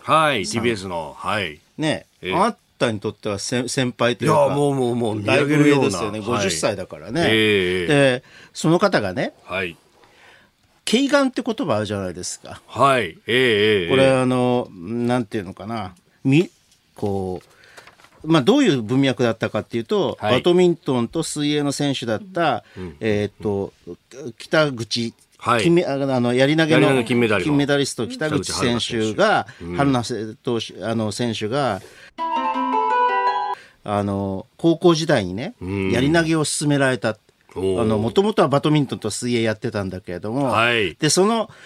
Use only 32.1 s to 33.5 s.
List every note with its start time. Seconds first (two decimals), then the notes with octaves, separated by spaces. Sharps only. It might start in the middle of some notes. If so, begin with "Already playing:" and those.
32.18 E4 B5
32.31 A#5
32.36 C4
32.43 A5
32.54 C4 B5
32.73 A4
32.90 B4
33.09 G4
33.27 G#5